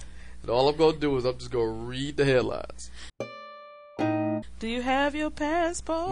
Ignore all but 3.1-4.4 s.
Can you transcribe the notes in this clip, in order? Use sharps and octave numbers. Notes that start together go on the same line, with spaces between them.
D5
A2 D#4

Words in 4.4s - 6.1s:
Do you have your passport?